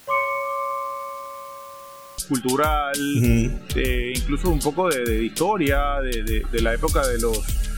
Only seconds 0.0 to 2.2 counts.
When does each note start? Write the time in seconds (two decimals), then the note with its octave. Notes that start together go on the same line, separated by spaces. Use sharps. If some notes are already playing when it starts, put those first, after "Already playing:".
0.07 C#5 C6 D6 C#7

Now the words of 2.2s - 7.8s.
cultural, eh, incluso un poco de, de historia, de, de- de la época de los